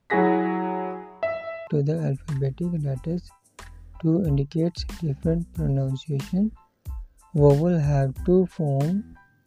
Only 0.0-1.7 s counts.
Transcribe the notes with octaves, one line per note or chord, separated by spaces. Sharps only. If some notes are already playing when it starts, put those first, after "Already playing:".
F#3 E4 F#4 G#4 A#6 B6
E5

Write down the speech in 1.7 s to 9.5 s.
to the alphabetic letters to indicate different pronunciation. Vowel have two forms